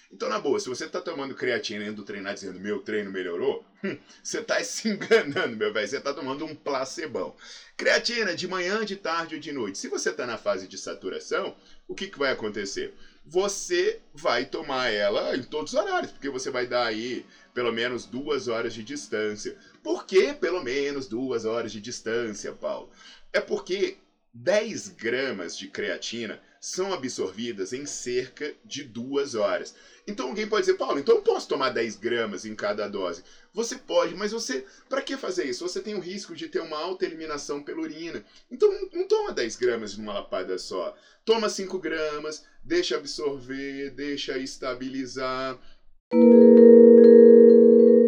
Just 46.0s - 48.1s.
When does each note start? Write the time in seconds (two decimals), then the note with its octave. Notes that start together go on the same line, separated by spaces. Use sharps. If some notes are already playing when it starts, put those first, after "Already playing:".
46.11 A#3 E4 B4
46.22 A#4
46.32 G#4
46.41 A#4
46.57 A#4
46.98 G#4
47.04 A#4
47.50 A#4
47.79 B4
47.87 A#4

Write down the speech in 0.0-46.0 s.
Então, na boa, se você está tomando creatina indo treinar dizendo meu treino melhorou, hum, você está se enganando, meu velho. Você está tomando um placebão. Creatina de manhã, de tarde ou de noite. Se você está na fase de saturação, o que, que vai acontecer? Você vai tomar ela em todos os horários, porque você vai dar aí pelo menos duas horas de distância. Por que pelo menos duas horas de distância, Paulo? É porque 10 gramas de creatina são absorvidas em cerca de duas horas. Então alguém pode dizer, Paulo, então eu posso tomar 10 gramas em cada dose? Você pode, mas você, para que fazer isso? Você tem o risco de ter uma alta eliminação pela urina. Então não, toma 10 gramas de uma lapada só. Toma 5 gramas, deixa absorver, deixa estabilizar.